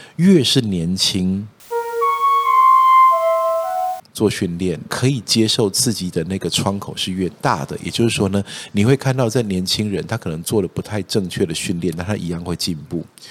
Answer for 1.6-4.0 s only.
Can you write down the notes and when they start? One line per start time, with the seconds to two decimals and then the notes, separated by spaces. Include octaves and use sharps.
1.71 A#4
2.02 C#6
2.46 C6
3.12 E5
3.64 F#5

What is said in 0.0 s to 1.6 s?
越是年轻。